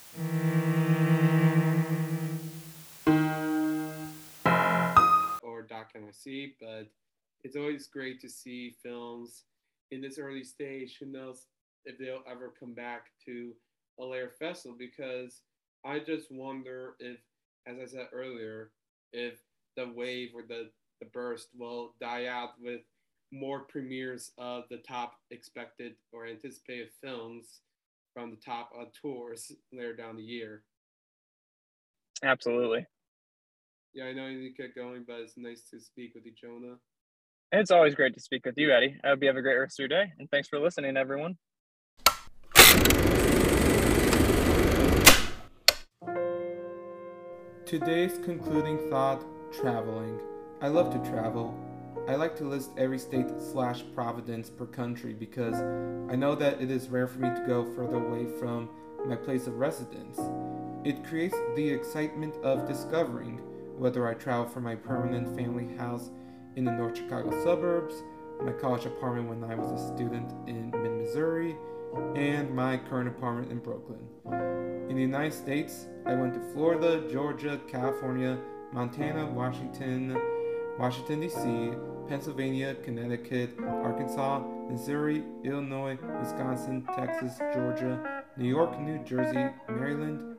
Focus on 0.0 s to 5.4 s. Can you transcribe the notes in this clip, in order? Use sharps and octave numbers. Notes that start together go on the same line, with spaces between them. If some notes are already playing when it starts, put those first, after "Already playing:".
D#3 E3
D#3
F1
D#6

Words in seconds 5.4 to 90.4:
or Doc NYC, but it's always great to see films in this early stage. Who knows if they'll ever come back to a Lair Festival because I just wonder if, as I said earlier, if the wave or the, the burst will die out with more premieres of the top expected or anticipated films from the top uh, tours later down the year. Absolutely. Yeah, I know you need to get going, but it's nice to speak with you, Jonah. It's always great to speak with you, Eddie. I hope you have a great rest of your day, and thanks for listening, everyone. Today's concluding thought traveling. I love to travel. I like to list every state slash province per country because I know that it is rare for me to go further away from my place of residence. It creates the excitement of discovering whether I travel from my permanent family house in the North Chicago suburbs, my college apartment when I was a student in mid Missouri, and my current apartment in Brooklyn. In the United States, I went to Florida, Georgia, California, Montana, um, Washington, Washington, D.C., Pennsylvania, Connecticut, Arkansas, Missouri, Illinois, Wisconsin, Texas, Georgia, New York, New Jersey, Maryland,